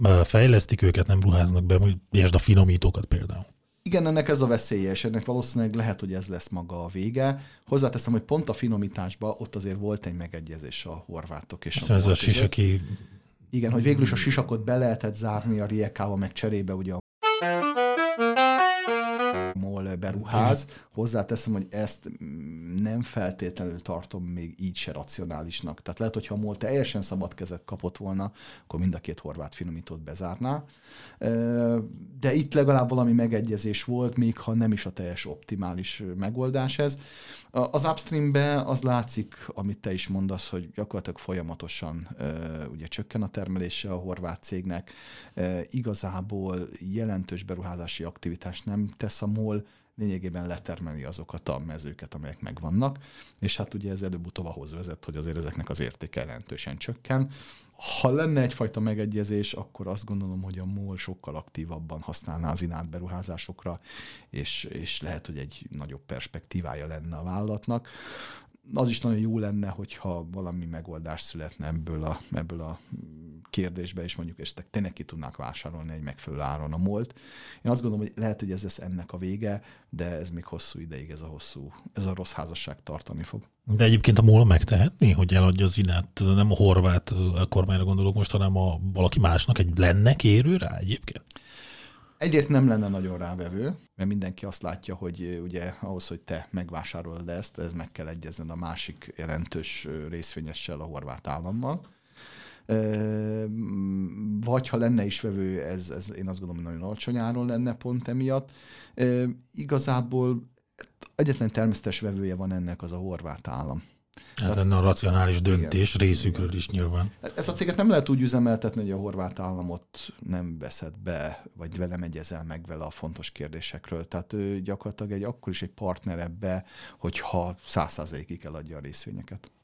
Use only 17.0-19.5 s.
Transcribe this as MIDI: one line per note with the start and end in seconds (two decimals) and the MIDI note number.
17.24 17.35 69
17.42 17.59 53
17.62 17.71 62
17.75 17.93 59
17.97 18.12 64
18.19 18.31 58
18.37 18.55 60
18.58 18.85 66
18.88 19.13 58
19.18 19.30 59
19.33 19.52 42